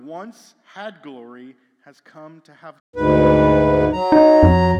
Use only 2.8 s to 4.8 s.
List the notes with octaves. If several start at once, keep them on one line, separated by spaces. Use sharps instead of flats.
D2 G#2 B4
F#3 A#5
D#4
F2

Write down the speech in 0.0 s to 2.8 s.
once had glory has come to have